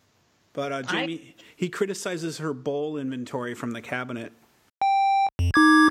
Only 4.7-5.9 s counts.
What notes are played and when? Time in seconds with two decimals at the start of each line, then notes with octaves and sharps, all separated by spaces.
4.82 G5
5.39 F2
5.54 D#4 D6 G#6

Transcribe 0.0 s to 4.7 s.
But uh, Jamie, I... he criticizes her bowl inventory from the cabinet